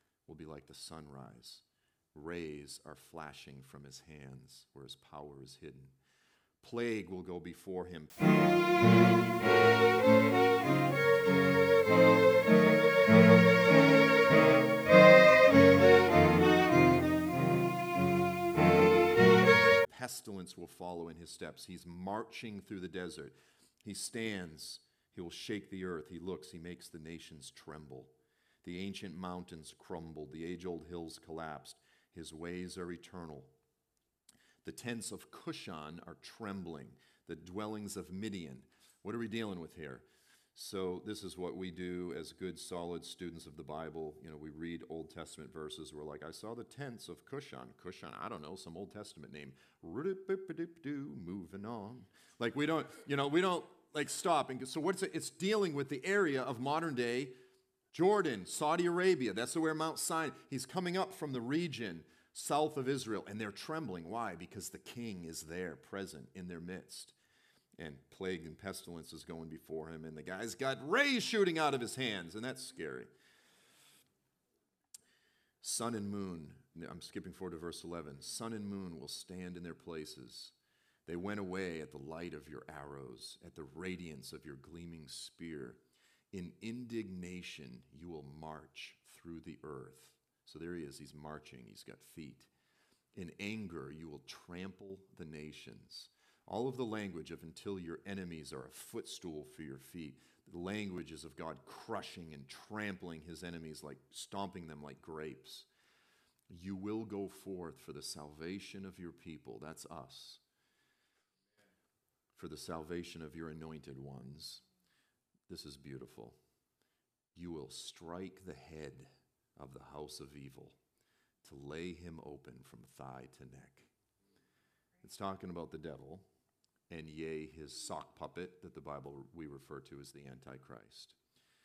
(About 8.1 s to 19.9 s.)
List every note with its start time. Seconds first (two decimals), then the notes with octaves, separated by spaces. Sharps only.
8.21 D#3 F#3 A3 F4
8.82 A#2 F#3 A3
9.42 A2 A3 C#4 F#4 A#4
10.03 A2 A3 C#4 A4 C5
10.34 F#4 A#4
10.64 C#3 F#3 C4 D#4 F4
10.94 A#4 C#5
11.25 F#2 C#3 F#3 A#4 C#5
11.85 A2 F3 C4 D#4 A4 C5
12.46 D#3 F#3 A3 D#4 A#4 C#5
13.07 A2 F3 A3
13.68 D#3 A3 C#4
14.30 C3 D#3 A3 D#4
14.89 D#3 F#3 C4 C5 D#5
15.51 F#2 C#3 A3 C#4 A#4 C#5
15.81 F#4 A#4
16.11 F2 D#3 A#3 D#4 F4 A4
16.41 D#4 F#4
16.72 F2 C3 D#3 F4
17.02 D#4
17.33 C3 D#3 F#3 F4
17.94 F#2 C#3 F#3
18.55 F2 D#3 F#3 A3 C#4 F4 A4
19.16 A#2 F#3 A3 F#4 A#4
19.46 A#4 C#5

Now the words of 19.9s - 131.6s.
Pestilence will follow in his steps. He's marching through the desert. He stands. He will shake the earth. He looks. He makes the nations tremble. The ancient mountains crumbled, the age old hills collapsed. His ways are eternal. The tents of Cushan are trembling, the dwellings of Midian. What are we dealing with here? So, this is what we do as good, solid students of the Bible. You know, we read Old Testament verses. We're like, I saw the tents of Cushan. Cushan, I don't know, some Old Testament name. Moving on. Like, we don't, you know, we don't like stop. And so, what's it? It's dealing with the area of modern day Jordan, Saudi Arabia, that's where Mount Sinai. He's coming up from the region south of Israel, and they're trembling. Why? Because the king is there, present in their midst. And plague and pestilence is going before him, and the guy's got rays shooting out of his hands, and that's scary. Sun and moon, I'm skipping forward to verse 11. Sun and moon will stand in their places. They went away at the light of your arrows, at the radiance of your gleaming spear. In indignation, you will march through the earth. So there he is, he's marching, he's got feet. In anger, you will trample the nations. All of the language of until your enemies are a footstool for your feet. The language is of God crushing and trampling his enemies, like stomping them like grapes. You will go forth for the salvation of your people. That's us. For the salvation of your anointed ones. This is beautiful. You will strike the head of the house of evil to lay him open from thigh to neck. It's talking about the devil and yea, his sock puppet that the Bible we refer to as the Antichrist.